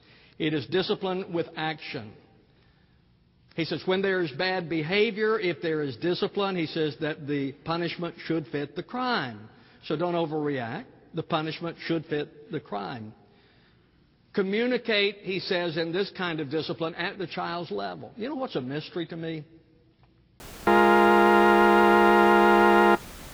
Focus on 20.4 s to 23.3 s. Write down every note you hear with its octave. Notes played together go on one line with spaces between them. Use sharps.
G#3 F4 A#4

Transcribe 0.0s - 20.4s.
It is discipline with action. He says, when there is bad behavior, if there is discipline, he says that the punishment should fit the crime. So don't overreact. The punishment should fit the crime. Communicate, he says, in this kind of discipline at the child's level. You know what's a mystery to me?